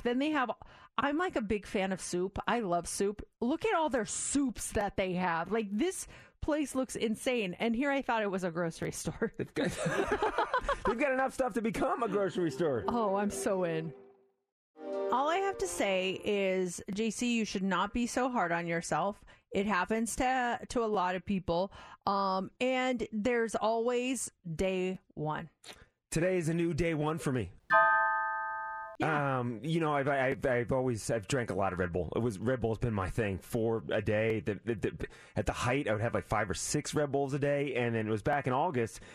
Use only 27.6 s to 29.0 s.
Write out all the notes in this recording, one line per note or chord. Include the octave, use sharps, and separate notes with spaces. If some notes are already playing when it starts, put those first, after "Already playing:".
E5 A5 C6 D#6 G6 A6